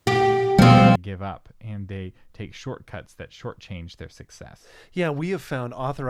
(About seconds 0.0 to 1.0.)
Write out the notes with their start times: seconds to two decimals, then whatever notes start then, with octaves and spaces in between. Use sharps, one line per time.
0.07 G4
0.59 B2 F3 G3 C4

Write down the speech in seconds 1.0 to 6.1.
give up and they take shortcuts that shortchange their success. Yeah, we have found author